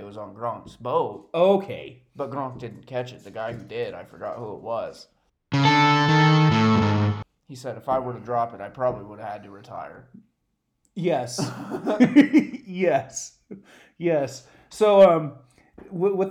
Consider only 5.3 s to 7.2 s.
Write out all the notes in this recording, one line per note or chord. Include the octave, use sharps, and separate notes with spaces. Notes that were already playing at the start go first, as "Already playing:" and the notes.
C#3
D3 A4
D#3
A2
G2
G#2